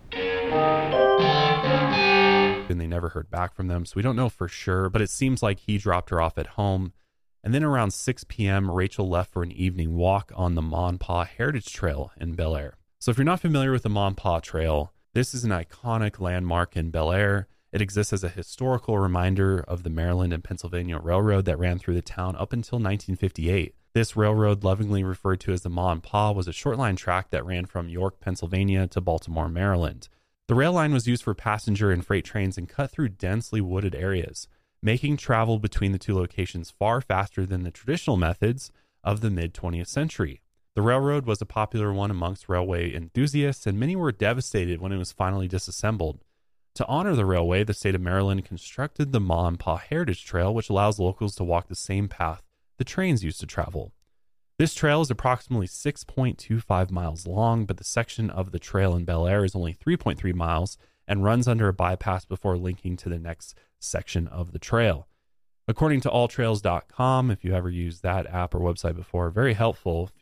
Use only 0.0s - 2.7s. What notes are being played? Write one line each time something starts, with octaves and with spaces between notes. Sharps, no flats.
C#4 A#4
B2 D3 D#4 A#4 G5
G4 C5 D#5 E5 C6
D3 E3 G5
D2 C#4 C5
G2 G4 G#5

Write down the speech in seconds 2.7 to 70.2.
and they never heard back from them. So we don't know for sure, but it seems like he dropped her off at home. And then around 6 p.m., Rachel left for an evening walk on the Ma and Pa Heritage Trail in Bel Air. So if you're not familiar with the Ma and Pa Trail, this is an iconic landmark in Bel Air. It exists as a historical reminder of the Maryland and Pennsylvania Railroad that ran through the town up until 1958. This railroad, lovingly referred to as the Ma Pa, was a short line track that ran from York, Pennsylvania to Baltimore, Maryland. The rail line was used for passenger and freight trains and cut through densely wooded areas, making travel between the two locations far faster than the traditional methods of the mid 20th century. The railroad was a popular one amongst railway enthusiasts, and many were devastated when it was finally disassembled. To honor the railway, the state of Maryland constructed the Ma and Pa Heritage Trail, which allows locals to walk the same path the trains used to travel. This trail is approximately 6.25 miles long, but the section of the trail in Bel Air is only 3.3 miles and runs under a bypass before linking to the next section of the trail. According to alltrails.com, if you ever used that app or website before, very helpful if